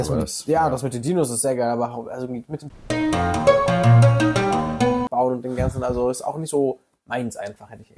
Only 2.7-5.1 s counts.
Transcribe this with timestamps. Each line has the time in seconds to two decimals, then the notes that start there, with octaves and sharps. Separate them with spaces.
2.90 D#4
3.13 F2
3.34 D#2
3.47 C#5
3.68 F3
3.83 A#2
4.02 C#4
4.20 D#4
4.36 G3
4.52 D#2
4.80 B3